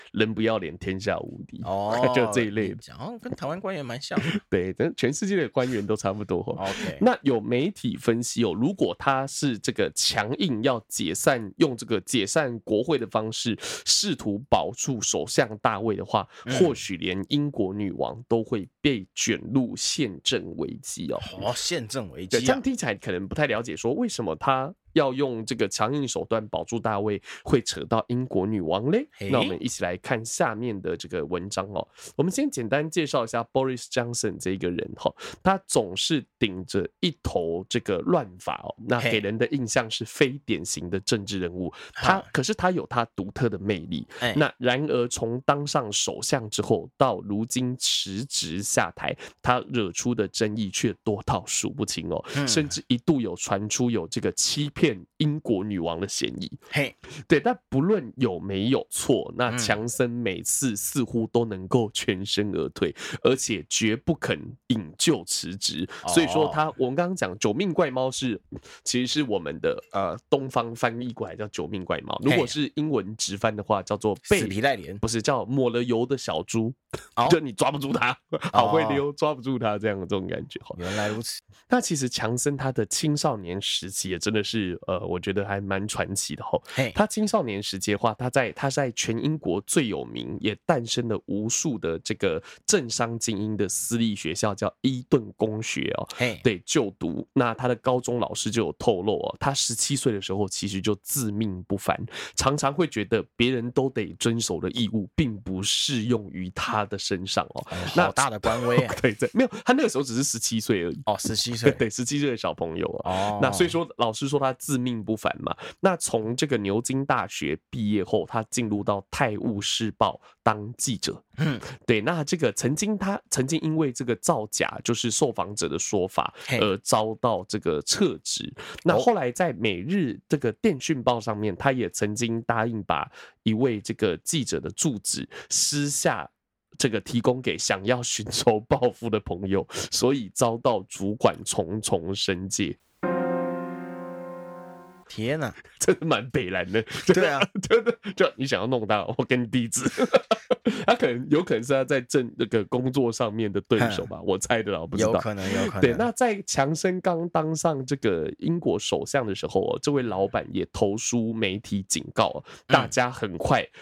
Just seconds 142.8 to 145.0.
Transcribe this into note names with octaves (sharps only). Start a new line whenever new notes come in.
F3 F#3 C4 F4 C5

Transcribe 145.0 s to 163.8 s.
天哪， 真的蛮北蓝的。对啊， 真的就你想要弄他，我给你地址。他可能有可能是他在正那个工作上面的对手吧，我猜的啦，我不知道。有可能，有可能。对，那在强生刚当上这个英国首相的时候，这位老板也投书媒体警告，大家很快